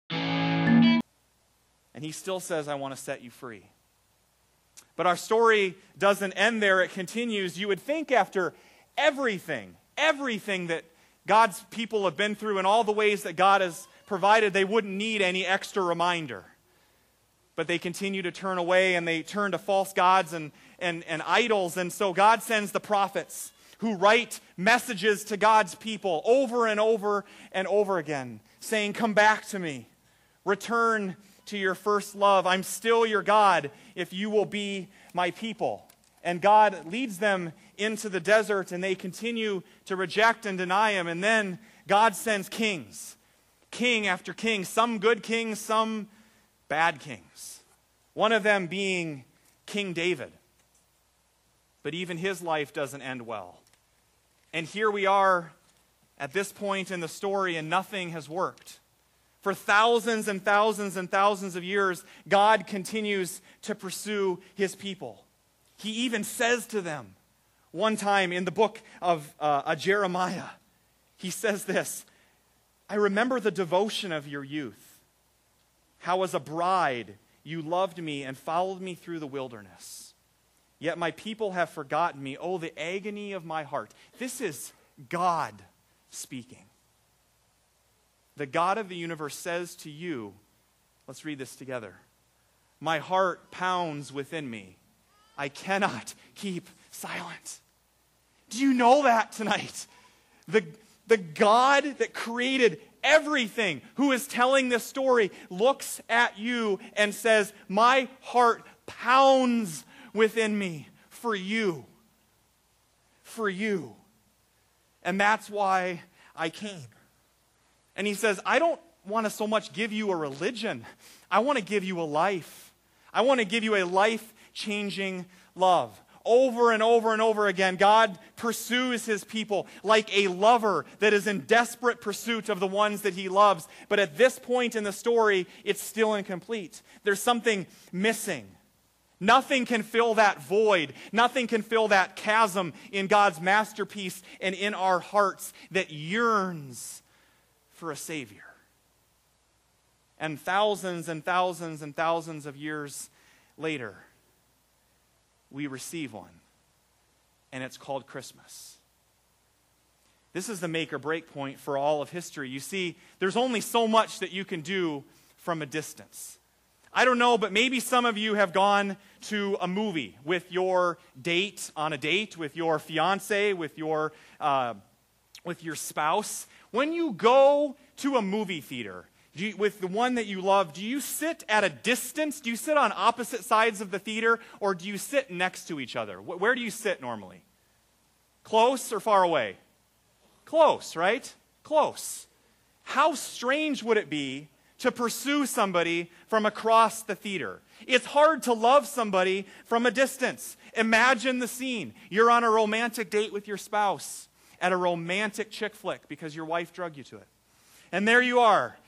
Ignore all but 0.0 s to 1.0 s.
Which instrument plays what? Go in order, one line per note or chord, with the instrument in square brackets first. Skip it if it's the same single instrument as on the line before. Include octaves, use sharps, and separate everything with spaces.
[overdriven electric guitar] E3 C#4
[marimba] A#3 A6
[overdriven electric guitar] E4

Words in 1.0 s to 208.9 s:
And He still says, I want to set you free. But our story doesn't end there, it continues. You would think after everything, everything that God's people have been through and all the ways that God has provided they wouldn't need any extra reminder. But they continue to turn away and they turn to false gods and, and, and idols. And so God sends the prophets who write messages to God's people over and over and over again, saying, Come back to me. Return to your first love. I'm still your God if you will be my people. And God leads them into the desert and they continue to reject and deny him. And then God sends kings king after king, some good kings, some bad kings, one of them being King David. But even his life doesn't end well. And here we are at this point in the story, and nothing has worked. For thousands and thousands and thousands of years, God continues to pursue his people. He even says to them, one time in the book of uh, Jeremiah, he says this I remember the devotion of your youth, how as a bride you loved me and followed me through the wilderness. Yet my people have forgotten me. Oh, the agony of my heart. This is God speaking. The God of the universe says to you, let's read this together. My heart pounds within me. I cannot keep silent. Do you know that tonight? The, the God that created everything, who is telling this story, looks at you and says, My heart pounds within me for you. For you. And that's why I came. And he says, I don't want to so much give you a religion, I want to give you a life. I want to give you a life changing love. Over and over and over again, God pursues his people like a lover that is in desperate pursuit of the ones that he loves. But at this point in the story, it's still incomplete. There's something missing. Nothing can fill that void. Nothing can fill that chasm in God's masterpiece and in our hearts that yearns for a Savior. And thousands and thousands and thousands of years later, we receive one. And it's called Christmas. This is the make or break point for all of history. You see, there's only so much that you can do from a distance. I don't know, but maybe some of you have gone to a movie with your date, on a date, with your fiance, with your, uh, with your spouse. When you go to a movie theater, you, with the one that you love, do you sit at a distance? Do you sit on opposite sides of the theater, or do you sit next to each other? Where do you sit normally? Close or far away? Close, right? Close. How strange would it be to pursue somebody from across the theater. It's hard to love somebody from a distance. Imagine the scene. You're on a romantic date with your spouse at a romantic chick flick because your wife drug you to it. And there you are.